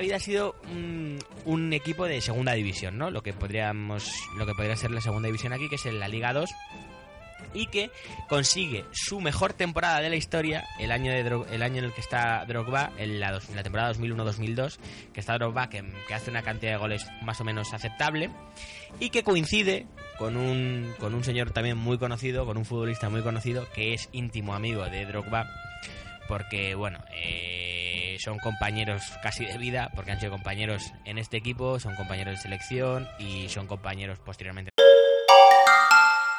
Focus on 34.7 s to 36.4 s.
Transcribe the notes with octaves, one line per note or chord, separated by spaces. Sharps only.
A#4 C#5
C#5 F#5 G5 A#5 B5 D6
A#6
D6 D#6 F6 G6 C7
A5 F6